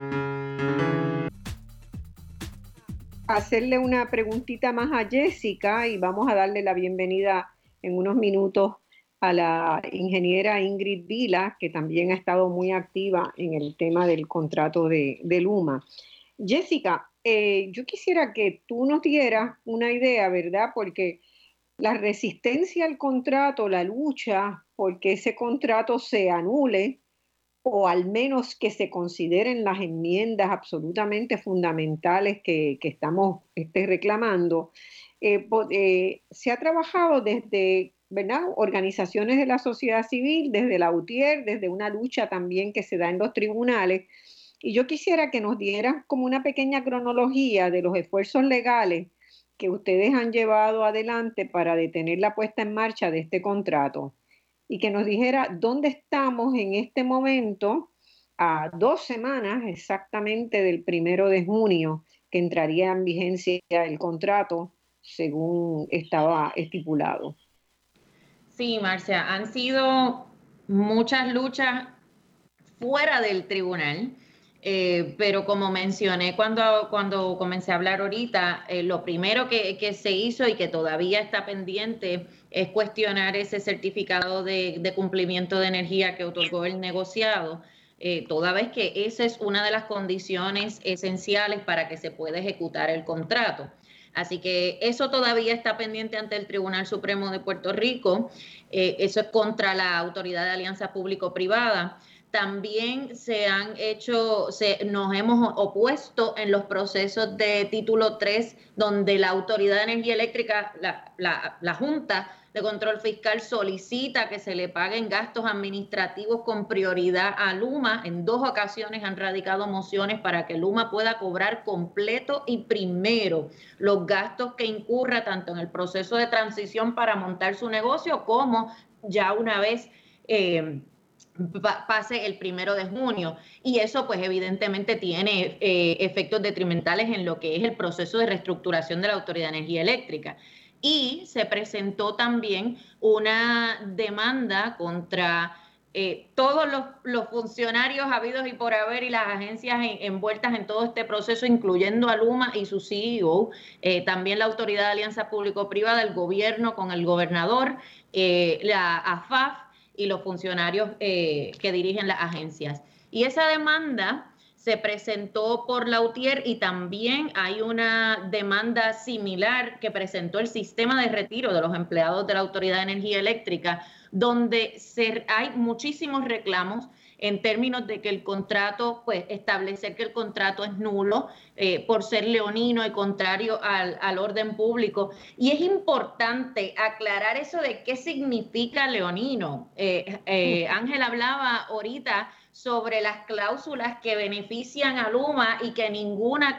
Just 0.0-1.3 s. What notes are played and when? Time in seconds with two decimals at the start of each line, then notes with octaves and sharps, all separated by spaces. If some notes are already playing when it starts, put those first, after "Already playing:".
Already playing: C#3
0.12 C#3
0.59 C#3
0.68 D3
0.79 E3